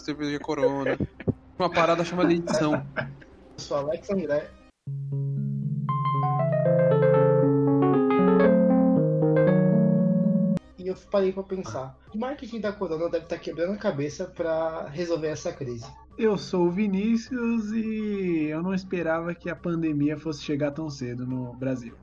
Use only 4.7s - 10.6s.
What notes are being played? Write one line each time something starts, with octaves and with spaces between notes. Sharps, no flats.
C#3
C#3
G#3
D#3
C#3 C6
C6
C#3
F#5
E3 E5
D#5
E3 C5
C5
C#3 A4
C5
C#3 A4
C#4
C#4
F#4
C4 G#4
G#4
F#3
A4
C#5
A3 C5
C4
D#3
D#3
C5
F#3 C#5
A3
E3
G#3